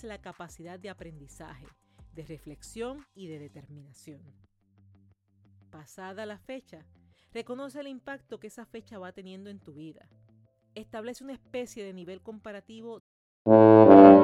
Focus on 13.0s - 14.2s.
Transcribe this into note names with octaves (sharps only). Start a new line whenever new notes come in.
A2
G2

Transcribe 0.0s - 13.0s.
la capacidad de aprendizaje, de reflexión y de determinación. Pasada la fecha, reconoce el impacto que esa fecha va teniendo en tu vida. Establece una especie de nivel comparativo